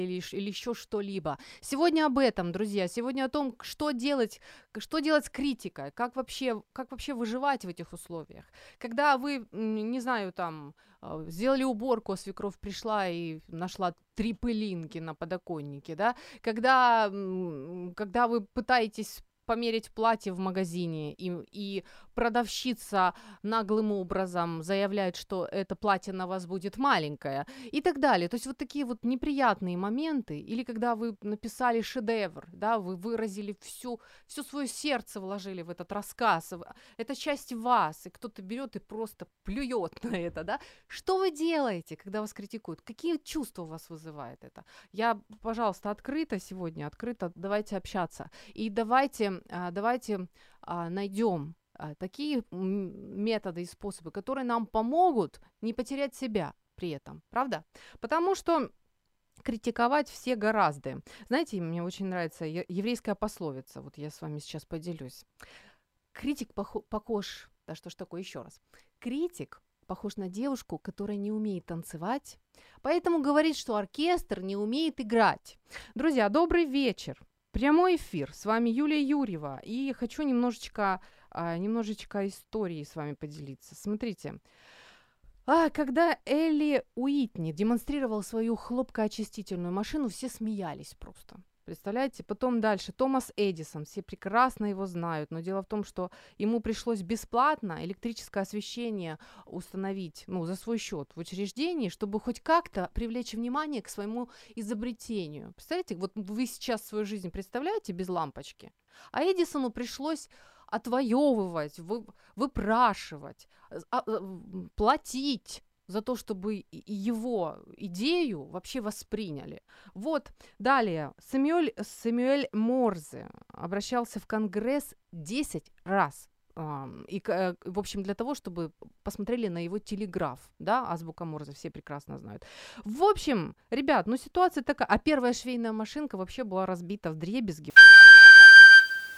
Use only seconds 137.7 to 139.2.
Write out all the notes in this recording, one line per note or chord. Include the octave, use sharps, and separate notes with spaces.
G6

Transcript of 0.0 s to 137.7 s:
или, или еще что-либо. Сегодня об этом, друзья, сегодня о том, что делать, что делать с критикой, как вообще, как вообще выживать в этих условиях. Когда вы, не знаю, там, а, сделали уборку, а свекровь пришла и нашла три пылинки на подоконнике, да, когда, когда вы пытаетесь померить платье в магазине, и, и продавщица наглым образом заявляет, что это платье на вас будет маленькое, и так далее. То есть вот такие вот неприятные моменты, или когда вы написали шедевр, да, вы выразили всю, все свое сердце вложили в этот рассказ, это часть вас, и кто-то берет и просто плюет на это, да. Что вы делаете, когда вас критикуют? Какие чувства у вас вызывает это? Я, пожалуйста, открыта сегодня, открыто, давайте общаться. И давайте а, давайте а, найдем а, такие методы и способы, которые нам помогут не потерять себя при этом, правда? Потому что критиковать все гораздо. Знаете, мне очень нравится еврейская пословица, вот я с вами сейчас поделюсь. Критик похож, да что ж такое еще раз, критик похож на девушку, которая не умеет танцевать, поэтому говорит, что оркестр не умеет играть. Друзья, добрый вечер. Прямой эфир. С вами Юлия Юрьева. И хочу немножечко, а, немножечко истории с вами поделиться. Смотрите. А, когда Элли Уитни демонстрировал свою хлопкоочистительную машину, все смеялись просто. Представляете? Потом дальше. Томас Эдисон. Все прекрасно его знают. Но дело в том, что ему пришлось бесплатно электрическое освещение установить ну, за свой счет в учреждении, чтобы хоть как-то привлечь внимание к своему изобретению. Представляете, вот вы сейчас свою жизнь представляете без лампочки? А Эдисону пришлось отвоевывать, вы, выпрашивать, а, э, платить за то, чтобы его идею вообще восприняли. Вот, далее, Сэмюэль, Сэмюэль Морзе обращался в Конгресс 10 раз и, э, в общем, для того, чтобы посмотрели на его телеграф, да, азбука Морзе, все прекрасно знают. В общем, ребят, ну ситуация такая, а первая швейная машинка вообще была разбита в дребезги